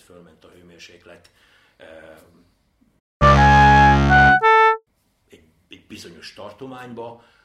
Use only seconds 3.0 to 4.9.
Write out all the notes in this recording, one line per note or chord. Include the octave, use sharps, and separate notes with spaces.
C#2 D5
G#5
F#5
A4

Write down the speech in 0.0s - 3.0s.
fölment a hőmérséklet e,